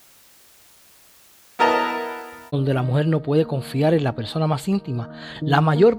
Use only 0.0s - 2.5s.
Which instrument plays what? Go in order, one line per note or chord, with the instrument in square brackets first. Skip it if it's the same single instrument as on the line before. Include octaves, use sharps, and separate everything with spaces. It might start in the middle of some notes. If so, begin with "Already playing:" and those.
[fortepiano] B3 E4 A#4 D#5 A5 A#5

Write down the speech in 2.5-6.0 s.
donde la mujer no puede confiar en la persona más íntima, la mayor